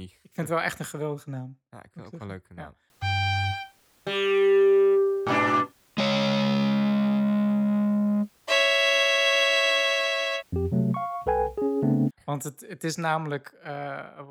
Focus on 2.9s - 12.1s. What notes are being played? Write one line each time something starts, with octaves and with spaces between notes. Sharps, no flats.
G2 G5
G3
G#2 B2 D4
G#3 C#5
C#5 E5
F2 G4
C3 F#3 A3
F5 C#6
B1 A4 B4 G5 G#5
C#4 G#4
C#3 A3 B3 C4 D4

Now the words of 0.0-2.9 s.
Ik vind het wel echt een geweldige naam. Ja, ik vind het ook een leuke naam.